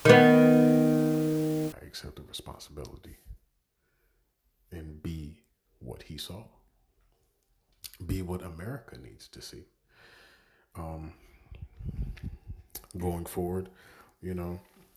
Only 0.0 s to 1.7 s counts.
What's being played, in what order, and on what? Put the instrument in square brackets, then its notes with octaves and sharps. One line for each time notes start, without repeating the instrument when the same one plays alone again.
[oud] D#3 B3